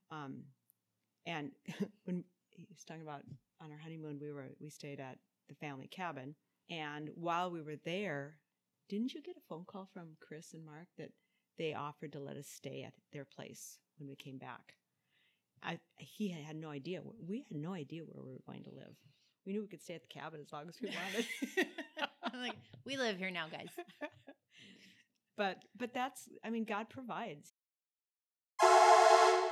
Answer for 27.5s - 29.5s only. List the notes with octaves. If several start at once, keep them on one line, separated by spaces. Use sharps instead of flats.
F#4 A4 E5 F5 G#5 C6